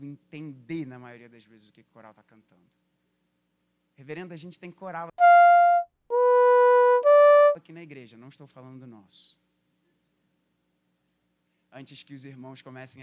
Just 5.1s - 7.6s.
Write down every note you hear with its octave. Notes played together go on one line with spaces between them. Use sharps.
F5
B4
D5